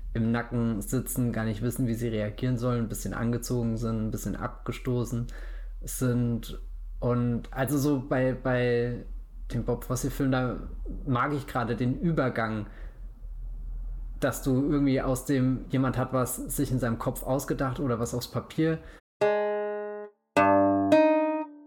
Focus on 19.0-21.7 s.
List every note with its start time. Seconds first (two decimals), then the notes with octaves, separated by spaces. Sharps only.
19.21 G#3
20.37 G2
20.92 D#4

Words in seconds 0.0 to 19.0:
im Nacken sitzen, gar nicht wissen, wie sie reagieren sollen, ein bisschen angezogen sind, ein bisschen abgestoßen sind. Und also so bei, bei dem Bob Fosse-Film, da mag ich gerade den Übergang dass du irgendwie aus dem, jemand hat was sich in seinem Kopf ausgedacht oder was aufs Papier